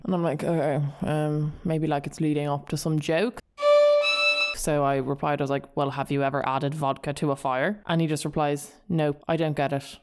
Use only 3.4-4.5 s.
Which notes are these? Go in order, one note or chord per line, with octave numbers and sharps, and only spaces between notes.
D5
E6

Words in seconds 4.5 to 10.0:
So I replied, I was like, well, have you ever added vodka to a fire? And he just replies, nope, I don't get it.